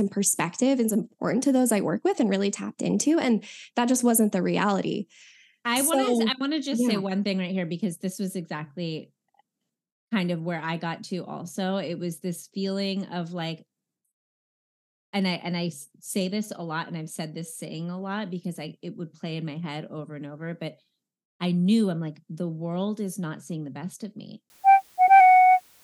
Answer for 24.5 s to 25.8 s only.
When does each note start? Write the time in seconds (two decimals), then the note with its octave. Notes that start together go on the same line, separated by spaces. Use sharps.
24.65 G5
24.99 F#5
25.09 G5
25.20 F#5